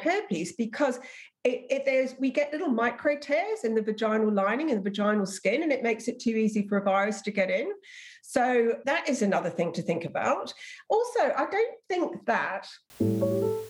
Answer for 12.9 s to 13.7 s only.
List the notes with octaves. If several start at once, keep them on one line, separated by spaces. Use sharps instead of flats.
A2 G3 A4
C#5
G4
A4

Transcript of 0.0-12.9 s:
herpes because it, it, there's we get little micro tears in the vaginal lining and the vaginal skin, and it makes it too easy for a virus to get in. So that is another thing to think about. Also, I don't think that